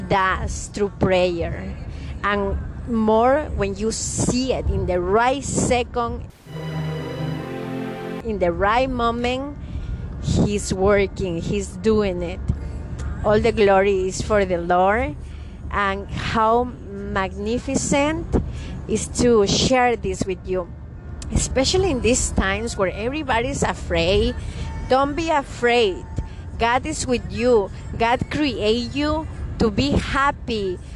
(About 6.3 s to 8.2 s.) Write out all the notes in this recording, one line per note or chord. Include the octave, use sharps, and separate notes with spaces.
E2 C3 D#3 B5
C3 F3 A3 C4